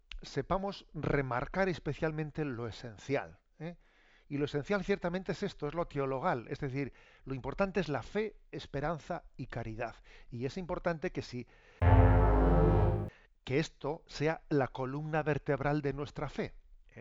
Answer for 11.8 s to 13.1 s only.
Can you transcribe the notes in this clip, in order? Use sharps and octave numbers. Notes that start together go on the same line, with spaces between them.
G#1 F2